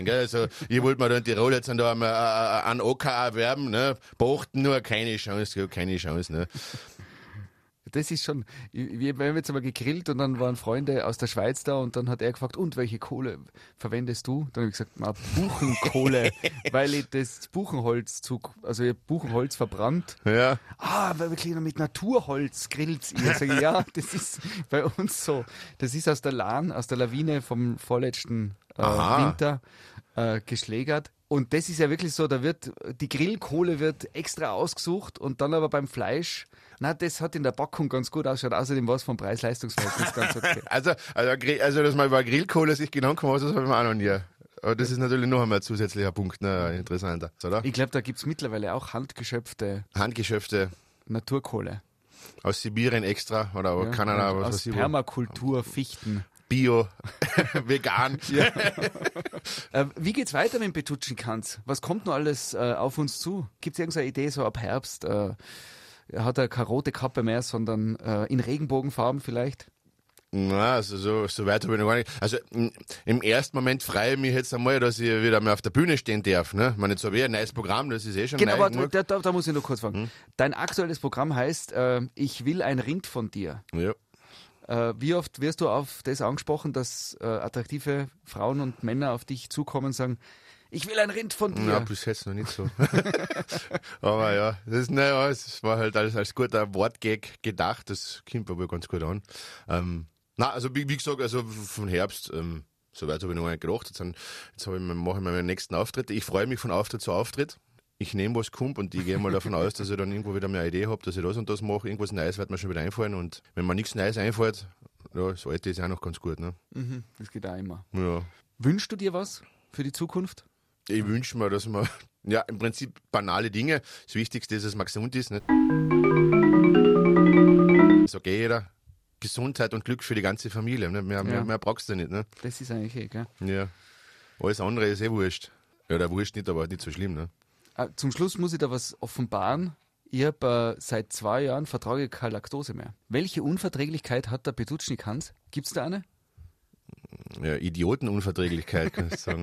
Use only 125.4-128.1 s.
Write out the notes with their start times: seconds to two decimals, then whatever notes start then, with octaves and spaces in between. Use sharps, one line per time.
125.49 C4 D#4
125.70 D#3
125.91 C4 F4
126.04 G4
126.11 D#3
126.17 F4
126.32 G#3 F4
126.43 D#4
126.53 F3 D#4
126.64 F4
126.75 B3 G#4
126.85 G#4
126.95 F3
127.05 F4
127.16 F3 D#4
127.26 D4
127.33 F4
127.37 F3 D#4
127.48 F4
127.59 F3
127.69 F4
127.75 D4
127.79 G#3 D#4
127.90 D#4